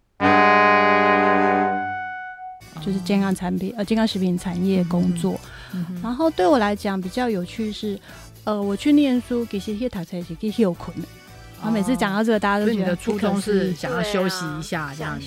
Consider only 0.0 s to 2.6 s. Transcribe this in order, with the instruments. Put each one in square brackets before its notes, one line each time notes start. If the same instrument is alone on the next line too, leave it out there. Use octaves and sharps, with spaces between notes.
[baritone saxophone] G2 [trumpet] G#3 [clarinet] F#5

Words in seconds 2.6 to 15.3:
就是健康产品，呃，健康食品产业工作。然后对我来讲比较有趣是，呃，我去念书，其实去读册是去休困的。然后每次讲到这个，大家都觉得你的初衷是想要休息一下，这样子。